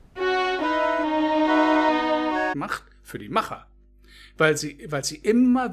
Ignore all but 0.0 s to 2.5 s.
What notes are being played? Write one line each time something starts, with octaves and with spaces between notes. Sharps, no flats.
C#4 F#4
D#4 E4 B4 E5
C#4 D#4
F#4 B4 E5
B3
F#4 C#5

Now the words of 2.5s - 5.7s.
macht für die Macher weil sie, weil sie immer